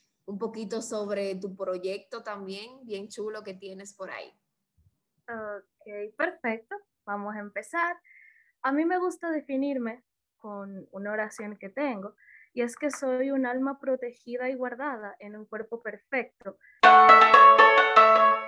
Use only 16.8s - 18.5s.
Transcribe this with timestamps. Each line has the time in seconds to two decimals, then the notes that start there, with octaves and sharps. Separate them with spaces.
16.83 A3 F#5
17.09 E5
17.21 A3
17.34 C#5
17.59 A4 C#5
17.77 F#5
17.96 A3 E5
18.15 C#5